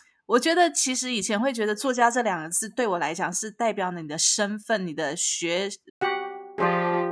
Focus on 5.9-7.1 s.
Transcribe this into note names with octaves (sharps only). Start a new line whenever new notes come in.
F#4 G4 F#5
F3 G4 G#4 C5 D5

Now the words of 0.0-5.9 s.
我觉得其实以前会觉得作家这两个字对我来讲是代表你的身份，你的学